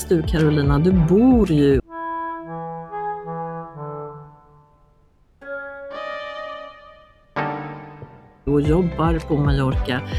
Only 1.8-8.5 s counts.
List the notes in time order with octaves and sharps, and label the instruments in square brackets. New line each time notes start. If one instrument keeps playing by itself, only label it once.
[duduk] E4
E3
G#4
E3
D3
[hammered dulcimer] C#4 G#5
[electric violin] D5 D#5
[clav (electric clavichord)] D3 G3 A#3 C#4 D#4 A4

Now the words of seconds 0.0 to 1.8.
du Carolina, du bor ju